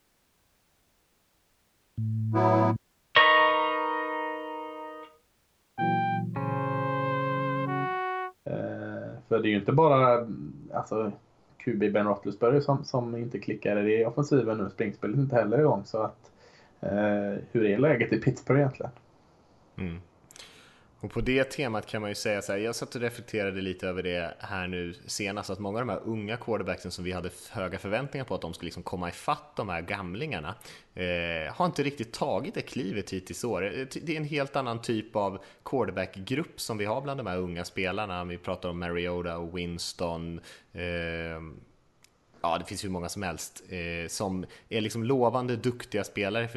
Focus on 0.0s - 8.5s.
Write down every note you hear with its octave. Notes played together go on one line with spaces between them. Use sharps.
A2
F#3 B3 E4
D#4 A#4 B4 D#5 C#6
A#2 E3 F#3 G5
C#3 C#4 C5
F#4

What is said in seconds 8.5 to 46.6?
För det är ju inte bara alltså, QB Ben Roethlisberger som, som inte klickar i det offensiven nu. Springspelet inte heller igång. Så att, hur är läget i Pittsburgh egentligen? Mm. Och på det temat kan man ju säga så här, jag satt och reflekterade lite över det här nu senast, att många av de här unga quarterbacksen som vi hade höga förväntningar på att de skulle liksom komma ifatt de här gamlingarna, eh, har inte riktigt tagit det klivet hittills i år. Eh, det är en helt annan typ av quarterbackgrupp som vi har bland de här unga spelarna. Vi pratar om Mariota och Winston, eh, ja, det finns hur många som helst, eh, som är liksom lovande duktiga spelare för